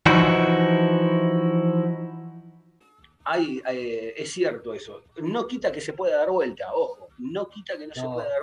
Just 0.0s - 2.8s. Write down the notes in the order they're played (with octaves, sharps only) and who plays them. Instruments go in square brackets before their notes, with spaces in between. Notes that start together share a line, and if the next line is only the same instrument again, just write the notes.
[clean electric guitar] E3 F3 D#4 E4 F#4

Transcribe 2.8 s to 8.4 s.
hay, es cierto eso. No quita que se pueda dar vuelta, ojo, no quita que no, se pueda dar